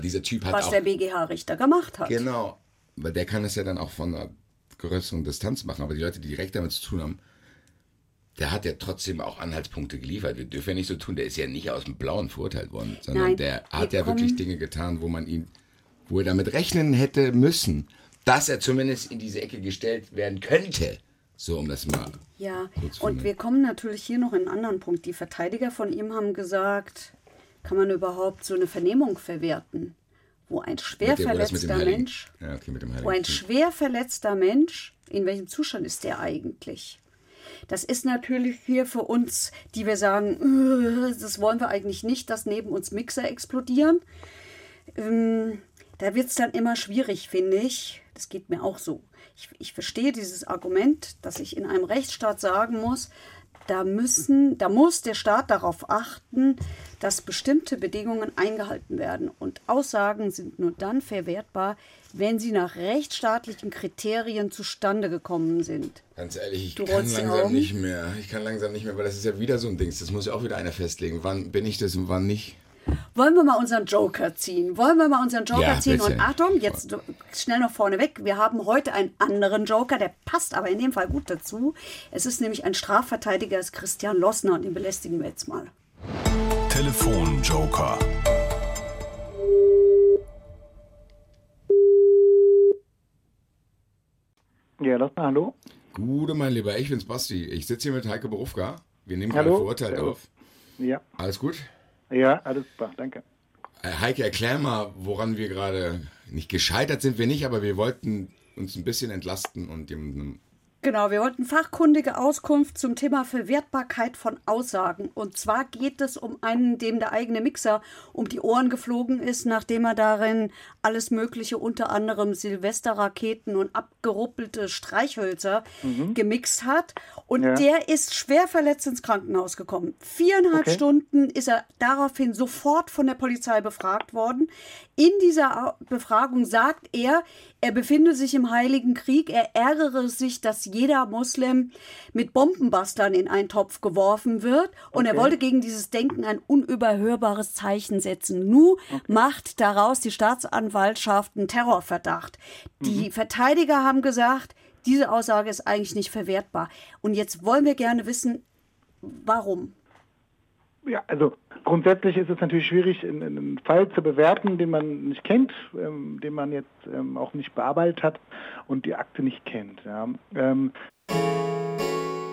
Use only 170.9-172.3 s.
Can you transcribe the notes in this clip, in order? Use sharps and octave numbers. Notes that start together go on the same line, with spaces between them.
C#3 E3 A3 C#4 E4
A3 C#4 F#4 B4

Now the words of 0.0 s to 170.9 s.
dieser Typ hat Was auch, der BGH-Richter gemacht hat. Genau. Weil der kann es ja dann auch von einer größeren Distanz machen. Aber die Leute, die direkt damit zu tun haben, der hat ja trotzdem auch Anhaltspunkte geliefert. Wir dürfen ja nicht so tun, der ist ja nicht aus dem Blauen verurteilt worden, sondern Nein, der hat ja wirklich Dinge getan, wo man ihn, wo er damit rechnen hätte müssen, dass er zumindest in diese Ecke gestellt werden könnte. So, um das mal. Ja, und wir kommen natürlich hier noch in einen anderen Punkt. Die Verteidiger von ihm haben gesagt, kann man überhaupt so eine Vernehmung verwerten, wo ein schwer verletzter Mensch, ja, okay, wo ein schwer verletzter Mensch, in welchem Zustand ist der eigentlich? Das ist natürlich hier für uns, die wir sagen, das wollen wir eigentlich nicht, dass neben uns Mixer explodieren. Ähm, da wird es dann immer schwierig, finde ich. Das geht mir auch so. Ich, ich verstehe dieses Argument, dass ich in einem Rechtsstaat sagen muss, da müssen, da muss der Staat darauf achten, dass bestimmte Bedingungen eingehalten werden. Und Aussagen sind nur dann verwertbar, wenn sie nach rechtsstaatlichen Kriterien zustande gekommen sind. Ganz ehrlich, ich du kann langsam nicht mehr. Ich kann langsam nicht mehr, weil das ist ja wieder so ein Ding. Das muss ja auch wieder einer festlegen. Wann bin ich das und wann nicht? Wollen wir mal unseren Joker ziehen? Wollen wir mal unseren Joker ja, ziehen? Und Achtung, jetzt schnell noch vorneweg. Wir haben heute einen anderen Joker, der passt aber in dem Fall gut dazu. Es ist nämlich ein Strafverteidiger, ist Christian Lossner und den belästigen wir jetzt mal. Telefon-Joker. Ja, Lossner, hallo. Gute, mein Lieber, ich bin's Basti. Ich sitze hier mit Heike Berufka. Wir nehmen gerade verurteilt auf. Ja. Alles gut? Ja, alles super, danke. Äh, Heike, erklär mal, woran wir gerade nicht gescheitert sind wir nicht, aber wir wollten uns ein bisschen entlasten und dem Genau, wir wollten fachkundige Auskunft zum Thema Verwertbarkeit von Aussagen. Und zwar geht es um einen, dem der eigene Mixer um die Ohren geflogen ist, nachdem er darin alles Mögliche, unter anderem Silvesterraketen und abgeruppelte Streichhölzer mhm. gemixt hat. Und ja. der ist schwer verletzt ins Krankenhaus gekommen. Viereinhalb okay. Stunden ist er daraufhin sofort von der Polizei befragt worden. In dieser Befragung sagt er, er befinde sich im Heiligen Krieg, er ärgere sich, dass jeder Muslim mit Bombenbastern in einen Topf geworfen wird. Und okay. er wollte gegen dieses Denken ein unüberhörbares Zeichen setzen. Nu okay. macht daraus die Staatsanwaltschaft einen Terrorverdacht. Die mhm. Verteidiger haben gesagt, diese Aussage ist eigentlich nicht verwertbar. Und jetzt wollen wir gerne wissen, warum. Ja, also grundsätzlich ist es natürlich schwierig, einen Fall zu bewerten, den man nicht kennt, ähm, den man jetzt ähm, auch nicht bearbeitet hat und die Akte nicht kennt. Ja. Ähm,